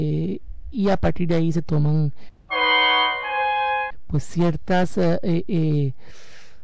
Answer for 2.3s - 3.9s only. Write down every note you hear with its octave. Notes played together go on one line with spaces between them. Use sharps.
D#4 B4 C#5 F#5 C6
C5 G#5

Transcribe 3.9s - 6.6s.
pues ciertas eh,